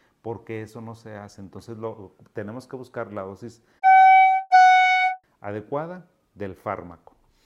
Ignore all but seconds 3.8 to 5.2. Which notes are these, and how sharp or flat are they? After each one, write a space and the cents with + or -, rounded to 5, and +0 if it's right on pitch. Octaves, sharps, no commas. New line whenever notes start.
F#5 +45
F#5 +5